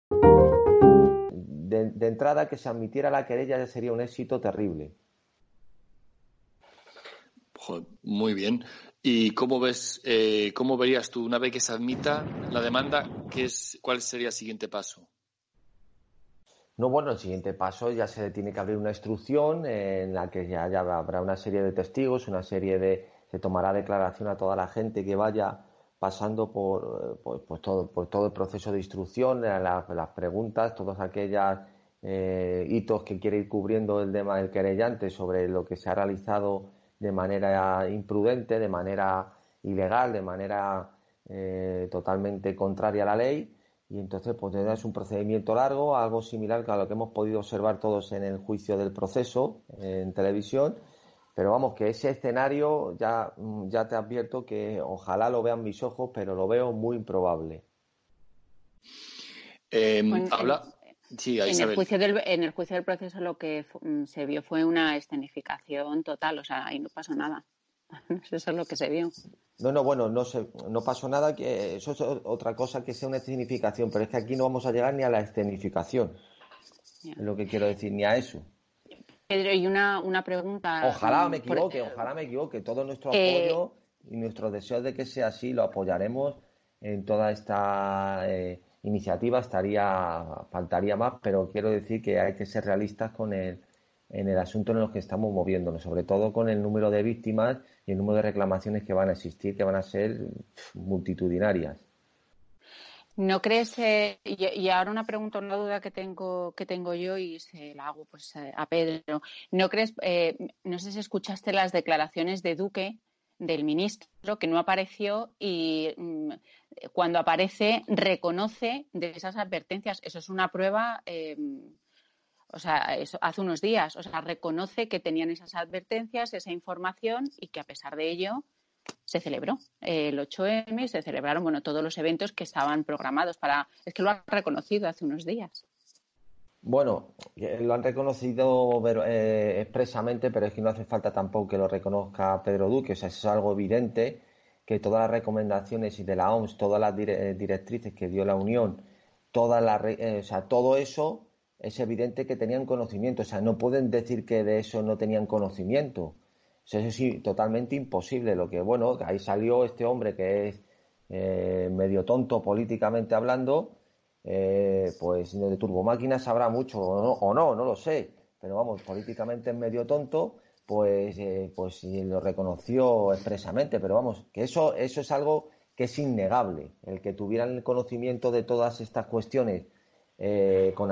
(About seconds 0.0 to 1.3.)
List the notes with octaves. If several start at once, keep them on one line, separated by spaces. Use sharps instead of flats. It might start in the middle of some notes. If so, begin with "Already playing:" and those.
G#4
D#2 D#3 G3 A#3 A#4
C5
A#4
G#4
C#2 C#3 G3 G4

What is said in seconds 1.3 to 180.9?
de, de entrada que se admitiera la querella ya sería un éxito terrible. Muy bien. ¿Y cómo ves, eh, cómo verías tú, una vez que se admita la demanda, qué es, cuál sería el siguiente paso? No, bueno, el siguiente paso ya se tiene que abrir una instrucción en la que ya, habrá una serie de testigos, una serie de. se tomará declaración a toda la gente que vaya pasando por, pues, todo, por todo el proceso de instrucción, las, las preguntas, todos aquellos eh, hitos que quiere ir cubriendo el tema del querellante sobre lo que se ha realizado de manera imprudente, de manera ilegal, de manera eh, totalmente contraria a la ley. Y entonces, pues es un procedimiento largo, algo similar a lo que hemos podido observar todos en el juicio del proceso en televisión. Pero vamos, que ese escenario ya, ya te advierto que ojalá lo vean mis ojos, pero lo veo muy improbable. Em, habla, en, el juicio del, en el juicio del proceso lo que mm, se vio fue una escenificación total, o sea, ahí no pasó nada. Eso es lo que se vio. No, no, bueno, no, se, no pasó nada, que eso es otra cosa que sea una escenificación, pero es que aquí no vamos a llegar ni a la escenificación. Es lo que quiero decir, ni a eso. Pedro, y una, una pregunta. Ojalá me equivoque, ojalá me equivoque. Todo nuestro eh, apoyo y nuestro deseo de que sea así lo apoyaremos en toda esta eh, iniciativa estaría, faltaría más, pero quiero decir que hay que ser realistas con el, en el asunto en el que estamos moviéndonos, sobre todo con el número de víctimas y el número de reclamaciones que van a existir, que van a ser multitudinarias. ¿No crees, eh, y, ahora una pregunta, una duda que tengo, que tengo yo y se la hago pues a Pedro, ¿no crees, eh, no sé si escuchaste las declaraciones de Duque del ministro que no apareció y mm, cuando aparece reconoce de esas advertencias. Eso es una prueba, em, o sea, eso hace unos días, o sea, reconoce que tenían esas advertencias, esa información y que a pesar de ello se celebró el 8M, se celebraron, bueno, todos los eventos que estaban programados para, es que lo ha reconocido hace unos días. Bueno, eh, lo han reconocido eh, expresamente, pero es que no hace falta tampoco que lo reconozca Pedro Duque. O sea, es algo evidente que todas las recomendaciones y de la OMS, todas las eh, directrices que dio la Unión, toda la, o sea, todo eso es evidente que tenían conocimiento. O sea, no pueden decir que de eso no tenían conocimiento. Eso es totalmente imposible. Lo que, bueno, ahí salió este hombre que es medio tonto políticamente hablando eh, pues de turbomáquinas habrá mucho o no, o no, no lo sé, pero vamos, políticamente es medio tonto, pues, eh, pues lo reconoció expresamente, pero vamos, que eso, eso es algo que es innegable, el que tuvieran el conocimiento de todas estas cuestiones eh, con